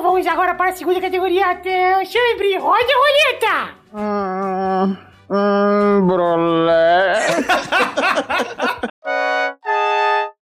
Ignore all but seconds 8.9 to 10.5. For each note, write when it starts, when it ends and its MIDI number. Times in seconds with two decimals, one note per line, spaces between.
9.05 9.47 61
9.05 9.47 71
9.05 9.47 73
9.05 9.47 75
9.05 9.47 78
9.66 10.24 68
9.66 10.24 75
9.66 10.24 78
9.66 10.24 81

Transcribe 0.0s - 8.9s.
Vamos agora para a segunda categoria. Até Chambre, roda a roleta! Hum, hum, brolé.